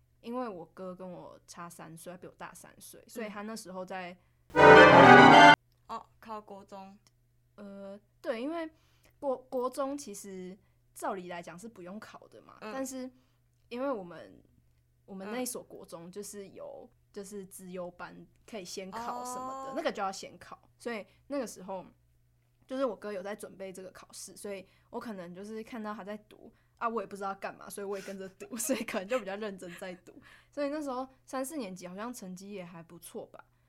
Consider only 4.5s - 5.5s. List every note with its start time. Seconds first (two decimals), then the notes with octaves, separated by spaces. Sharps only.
4.56 F2 D3 G3 D#4 B4
4.74 C5 D5 C6
4.89 C3 F3 G#3 C#4
5.01 B2 G4 G#4 F#5
5.16 F#2 D#3 B5
5.31 D4 F5 G6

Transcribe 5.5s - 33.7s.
哦考国中，呃对，因为国国中其实照理来讲是不用考的嘛，嗯。但是因为我们我们那一所国中就是有就是资优班可以先考什么的，哦。那个就要先考，所以那个时候就是我哥有在准备这个考试，所以我可能就是看到他在读啊，我也不知道干嘛，所以我也跟着读， 所以可能就比较认真在读，所以那时候三四年级好像成绩也还不错吧。